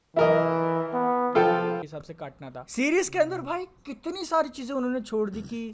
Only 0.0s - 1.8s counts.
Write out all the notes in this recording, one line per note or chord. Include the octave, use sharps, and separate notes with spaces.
E3 E4 A#4 D#5
B3
F3 F4 A4 G5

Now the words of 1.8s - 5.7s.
हिसाब से काटना था। सीरीज़ के अंदर भाई कितनी सारी चीज़ें उन्होंने छोड़ दी कि